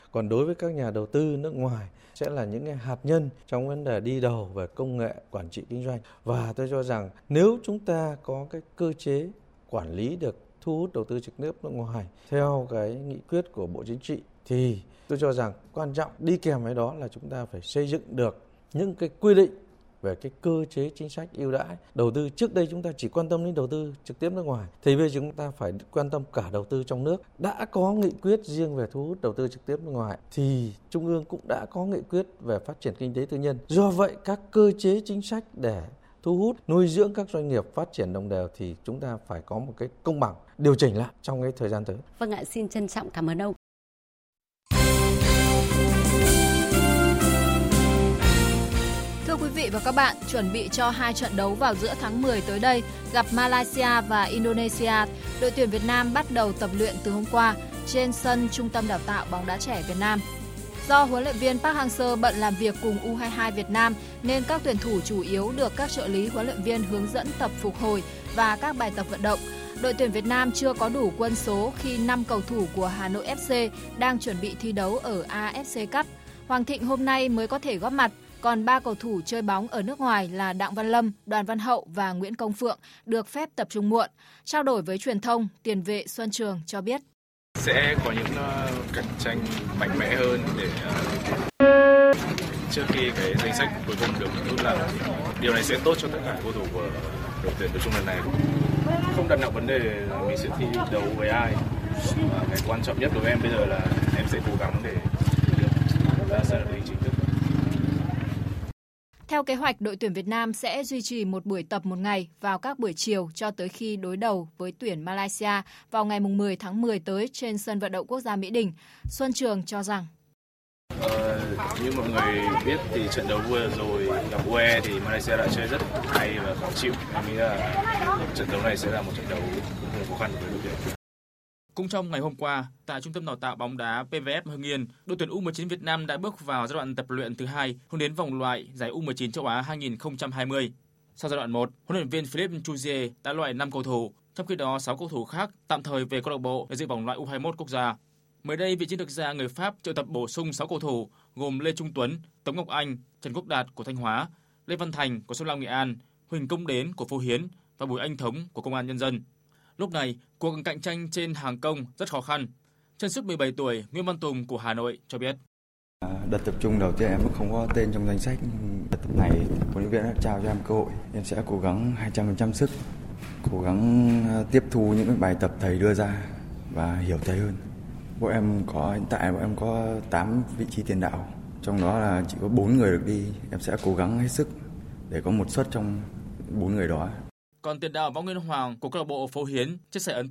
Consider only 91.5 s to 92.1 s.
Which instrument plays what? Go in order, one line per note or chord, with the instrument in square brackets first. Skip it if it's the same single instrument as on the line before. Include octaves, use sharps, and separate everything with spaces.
[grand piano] C#4